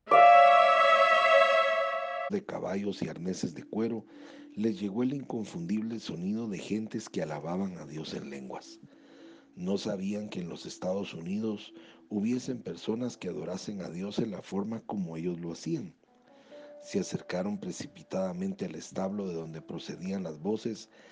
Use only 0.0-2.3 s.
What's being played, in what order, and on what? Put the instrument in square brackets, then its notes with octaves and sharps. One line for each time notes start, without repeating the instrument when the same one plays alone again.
[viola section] C#5 E5 [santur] D5 F5